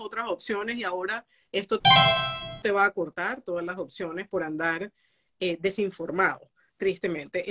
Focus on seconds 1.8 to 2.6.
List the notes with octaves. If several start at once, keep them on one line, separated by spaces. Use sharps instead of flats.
G5
C6
E5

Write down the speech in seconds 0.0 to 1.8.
otras opciones y ahora esto